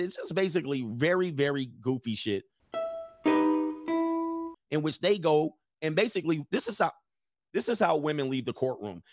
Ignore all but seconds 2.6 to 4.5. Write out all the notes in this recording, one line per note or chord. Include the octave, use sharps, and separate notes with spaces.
E5
D#4 G4 B4
E4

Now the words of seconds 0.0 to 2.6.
It's just basically very very goofy shit